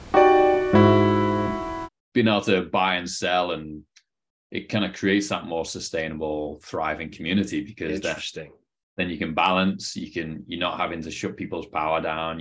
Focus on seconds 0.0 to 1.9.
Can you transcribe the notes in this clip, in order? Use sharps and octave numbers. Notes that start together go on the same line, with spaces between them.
D#4 F#4 G4 D5
G#2 E4 F#4